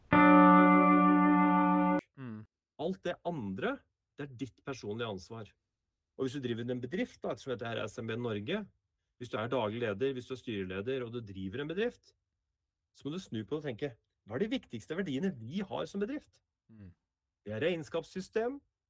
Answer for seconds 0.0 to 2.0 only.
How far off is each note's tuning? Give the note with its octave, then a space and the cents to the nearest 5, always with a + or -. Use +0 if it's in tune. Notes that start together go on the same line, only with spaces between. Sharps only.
F#3 -20 D4 +0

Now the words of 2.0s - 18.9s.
Mm. Alt det andre, det er ditt personlige ansvar. Og hvis du driver en bedrift, da, ettersom dette er SMB Norge, hvis du er daglig leder, hvis du er styreleder og du driver en bedrift, så må du snu på det og tenke hva er de viktigste verdiene vi har som bedrift? Mm. Vi har regnskapssystem,